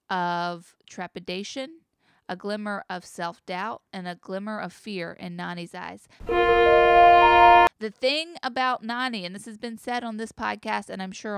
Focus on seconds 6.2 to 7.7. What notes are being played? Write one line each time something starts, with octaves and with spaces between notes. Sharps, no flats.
F4 A#4
A#4
D#5
F5
C6
A#5
A#5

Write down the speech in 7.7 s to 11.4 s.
The thing about Nani, and this has been said on this podcast, and I'm sure